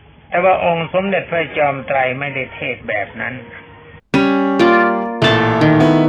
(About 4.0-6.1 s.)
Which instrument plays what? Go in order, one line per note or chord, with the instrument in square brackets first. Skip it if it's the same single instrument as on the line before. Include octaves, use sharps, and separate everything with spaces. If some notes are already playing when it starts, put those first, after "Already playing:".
[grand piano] G3 D#7 [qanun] C#4
[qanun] A#3 F4 D5
[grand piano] A1 A#2 E4 [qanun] A3 A5
[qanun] D#3
[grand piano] B3 E4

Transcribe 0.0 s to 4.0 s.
แต่ว่าองค์สมเด็จพระจอมไตรไม่ได้เทศแบบนั้น